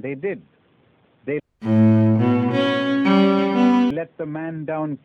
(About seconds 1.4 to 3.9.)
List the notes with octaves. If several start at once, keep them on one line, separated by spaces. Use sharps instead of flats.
A2
B2
C#4
G3
B3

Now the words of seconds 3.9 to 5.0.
let the man down